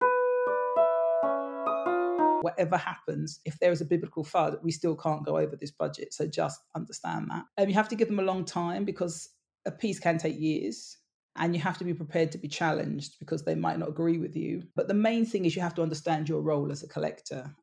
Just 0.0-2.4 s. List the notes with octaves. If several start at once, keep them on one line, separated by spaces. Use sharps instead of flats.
B4
D5
E5
C#4
D#6
F4
D#4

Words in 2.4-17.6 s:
Whatever happens, if there is a biblical FUD, we still can't go over this budget. So just understand that. And you have to give them a long time because a piece can take years and you have to be prepared to be challenged because they might not agree with you. But the main thing is you have to understand your role as a collector.